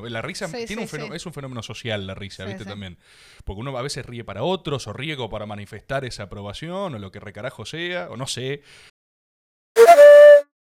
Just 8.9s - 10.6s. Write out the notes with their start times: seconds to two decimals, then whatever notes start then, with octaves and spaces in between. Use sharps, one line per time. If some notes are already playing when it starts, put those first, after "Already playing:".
9.77 A#4
9.87 F5
9.96 D5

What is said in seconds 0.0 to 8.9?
La risa Sí, tiene sí, un fenó- sí. es un fenómeno social, la risa, ¿viste? También. Porque uno a veces ríe para otros, o ríe como para manifestar esa aprobación, o lo que recarajo sea, o no sé.